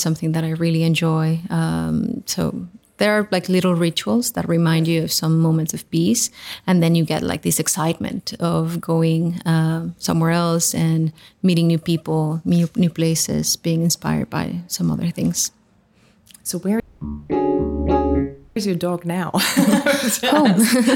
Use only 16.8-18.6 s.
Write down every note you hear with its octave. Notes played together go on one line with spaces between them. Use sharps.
D2
D3 F#3 C#4 G#4
D2
D3 F#3 C#4 G#4
C#3